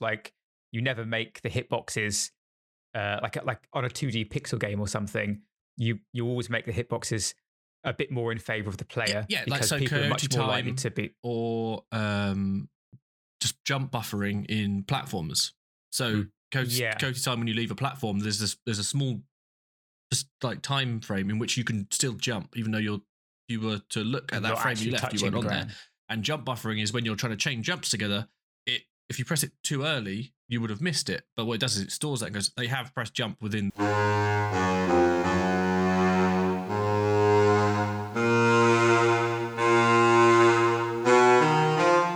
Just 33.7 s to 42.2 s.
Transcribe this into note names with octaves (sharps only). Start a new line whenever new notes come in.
G#2
F#2
F2
F#2
G#2
A#2
A#2
B2
D#3
F3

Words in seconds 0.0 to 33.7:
Like you never make the hitboxes uh, like like on a 2D pixel game or something. You you always make the hitboxes a bit more in favor of the player. Yeah, like because so people are much more likely Time to be. or um, just jump buffering in platformers. So Coyote, Yeah. Coyote time when you leave a platform, there's this there's a small just like time frame in which you can still jump, even though you're you were to look at that frame you left, you weren't the on there. And jump buffering is when you're trying to chain jumps together. It if you press it too early, you would have missed it. But what it does is it stores that and goes, they have pressed jump within